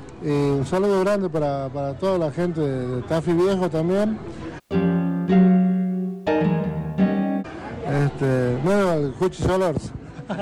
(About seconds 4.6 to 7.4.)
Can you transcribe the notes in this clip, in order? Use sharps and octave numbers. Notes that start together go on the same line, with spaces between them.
F3 C#4 G4 D5
F#3 F#4 G4 F5
D#4 A#4 D5 D#5 G#5 A5
E3 G#3
D#2
G3 B3 C#4 D#4 D#5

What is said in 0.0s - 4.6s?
Y un saludo grande para, toda la gente de, Tafi Viejo también.